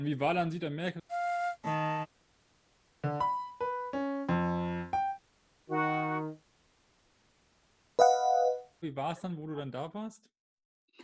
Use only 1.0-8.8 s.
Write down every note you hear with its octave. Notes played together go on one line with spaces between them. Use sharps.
F5
D#3 A5
D3
B5
B4
C#4
F2
G5
D#3 F#4
B4 D#5 F5 F#5